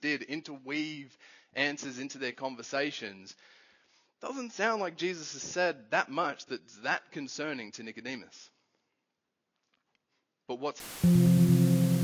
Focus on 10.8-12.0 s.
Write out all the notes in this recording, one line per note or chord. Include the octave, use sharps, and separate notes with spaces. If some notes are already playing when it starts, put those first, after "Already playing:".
F3
C3
F3
E3
C3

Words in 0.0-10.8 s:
did, interweave answers into their conversations, doesn't sound like Jesus has said that much that's that concerning to Nicodemus. But what's